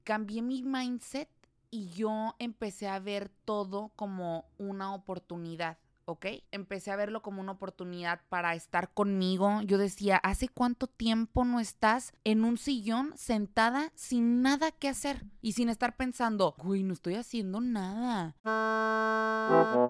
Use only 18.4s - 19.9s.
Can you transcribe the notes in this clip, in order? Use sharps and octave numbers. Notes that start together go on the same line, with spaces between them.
A3
E3 C4 G4
B2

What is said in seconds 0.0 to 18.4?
Cambié mi mindset y yo empecé a ver todo como una oportunidad. ¿Ok? Empecé a verlo como una oportunidad para estar conmigo. Yo decía, ¿hace cuánto tiempo no estás en un sillón sentada sin nada que hacer y sin estar pensando, uy, no estoy haciendo nada?